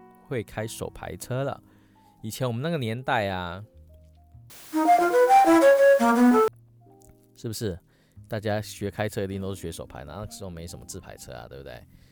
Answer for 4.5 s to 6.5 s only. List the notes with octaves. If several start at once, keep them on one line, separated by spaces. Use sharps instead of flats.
D#4
F5
F4
B4
G5
E4
C#5
C#5
A#3
B3
A4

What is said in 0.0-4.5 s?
会开手排车了。以前我们那个年代啊，